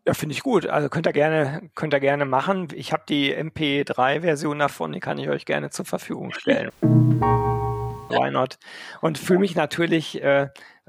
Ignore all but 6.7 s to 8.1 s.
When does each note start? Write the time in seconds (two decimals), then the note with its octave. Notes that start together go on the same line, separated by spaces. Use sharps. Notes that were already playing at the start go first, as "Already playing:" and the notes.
6.83 B2 D#3 A3 D#4 E4
7.21 C2 A#2 G#4 G5 A#5 C#6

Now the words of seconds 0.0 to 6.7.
Ja, finde ich gut. Also könnt ihr gerne, könnt ihr gerne machen. Ich ich habe die MP3-Version davon, die kann ich euch gerne zur Verfügung stellen.